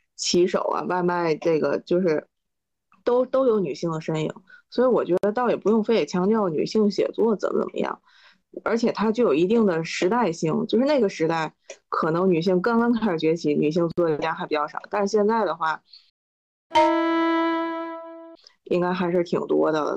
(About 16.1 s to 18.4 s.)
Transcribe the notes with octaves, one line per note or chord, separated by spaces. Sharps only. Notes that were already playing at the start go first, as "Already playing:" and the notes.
E4 D#5 A#5